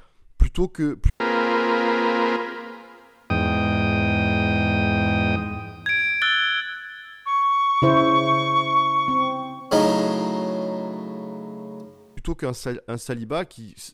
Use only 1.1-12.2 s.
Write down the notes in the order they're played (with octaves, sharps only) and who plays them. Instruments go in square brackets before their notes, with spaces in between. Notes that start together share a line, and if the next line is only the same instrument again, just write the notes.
[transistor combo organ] A#3 C4 F4 G#4 A#4 B4
E2 G#2 G5 D#6
[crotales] G#6 D7
E6 F#6 A6 G7
[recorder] C#6
[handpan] C#3 E4 C5
C4
[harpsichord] A2 C#3 F#3 D#4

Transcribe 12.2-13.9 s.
qu'un un Saliba qui